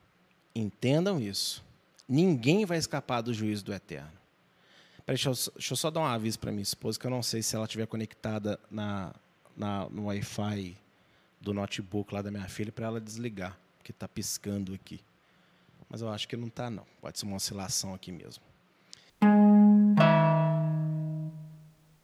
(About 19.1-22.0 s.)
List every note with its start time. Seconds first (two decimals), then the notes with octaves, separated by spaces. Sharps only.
19.22 G#3
19.97 D#3 E5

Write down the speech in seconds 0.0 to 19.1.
Entendam isso. Ninguém vai escapar do juízo do eterno. Deixa eu, deixa eu só dar um aviso para minha esposa, que eu não sei se ela estiver conectada na, na, no Wi-Fi do notebook lá da minha filha para ela desligar, porque está piscando aqui. Mas eu acho que não está, não. Pode ser uma oscilação aqui mesmo.